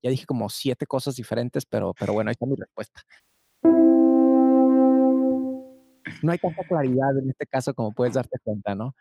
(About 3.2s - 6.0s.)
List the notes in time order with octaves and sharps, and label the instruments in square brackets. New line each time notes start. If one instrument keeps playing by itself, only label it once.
[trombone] C4 [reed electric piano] E4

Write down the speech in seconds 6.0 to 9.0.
No hay tanta claridad en este caso como puedes darte cuenta, ¿no?